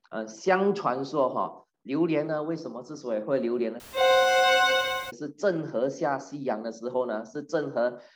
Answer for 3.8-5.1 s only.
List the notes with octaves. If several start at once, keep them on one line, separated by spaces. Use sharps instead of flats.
C5 F#5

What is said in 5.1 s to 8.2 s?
是郑和下西洋的时候呢，是郑和